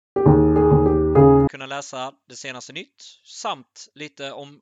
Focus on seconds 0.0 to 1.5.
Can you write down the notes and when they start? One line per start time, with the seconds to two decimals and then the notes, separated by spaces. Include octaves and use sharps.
0.16 G4
0.26 D#2 G#4
0.56 G#4
0.71 D#2
0.86 G4
1.15 C#3 G#4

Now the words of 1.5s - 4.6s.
kunna läsa det senaste nytt samt lite om